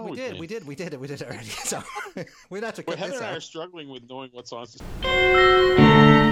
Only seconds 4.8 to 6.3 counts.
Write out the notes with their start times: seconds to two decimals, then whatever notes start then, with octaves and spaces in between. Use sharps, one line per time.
5.04 F#4 C5 G7
5.34 E6 A#6
5.78 D3 A3 A#5